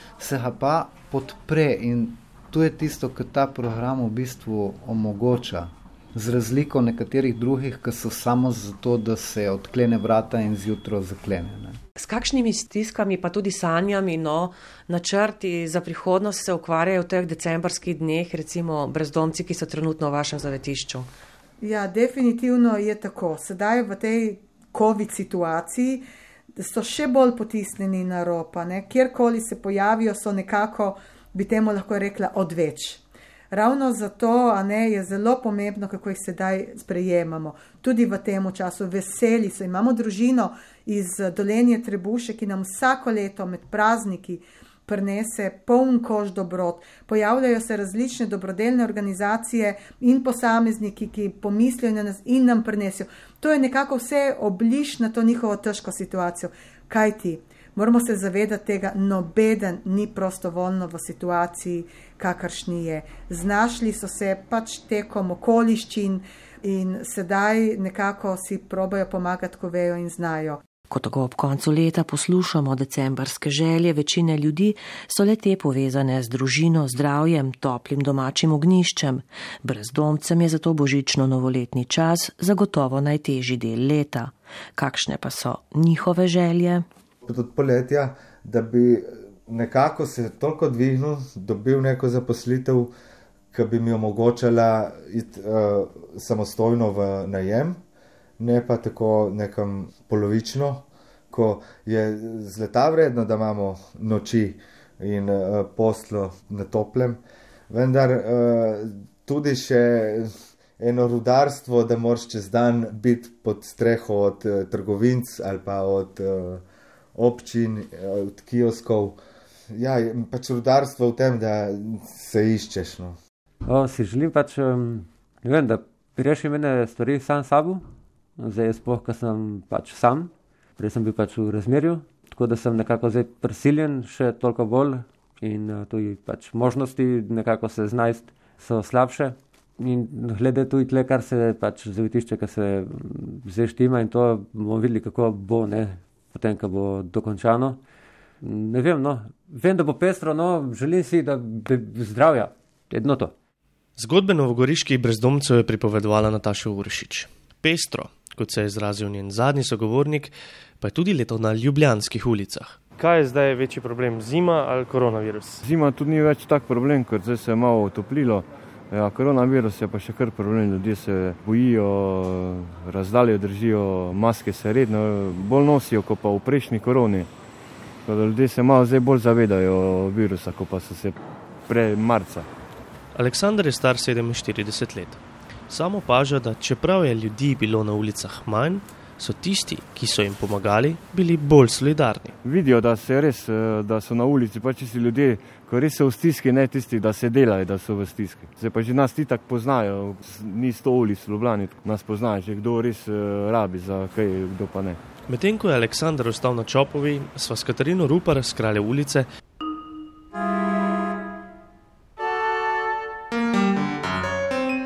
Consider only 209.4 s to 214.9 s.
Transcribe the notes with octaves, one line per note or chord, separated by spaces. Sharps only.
D#4
G3 E4 F4 G#4
F#4 A4 D5 A5
A#3
G3
D3
F#2
C#5
C4
D#7